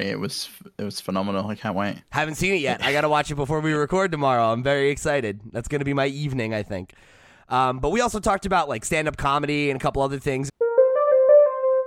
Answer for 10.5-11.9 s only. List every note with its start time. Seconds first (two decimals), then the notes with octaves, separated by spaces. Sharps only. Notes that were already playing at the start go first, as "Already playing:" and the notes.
10.61 A#4
10.78 C5
10.96 D5
11.07 D5
11.12 C5
11.29 D5
11.46 C5
11.62 C5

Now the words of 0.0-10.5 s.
It was it was phenomenal. I can't wait. Haven't seen it yet. I got to watch it before we record tomorrow. I'm very excited. That's to be my evening, I think. Um, but we also talked about like stand up comedy and a couple other things.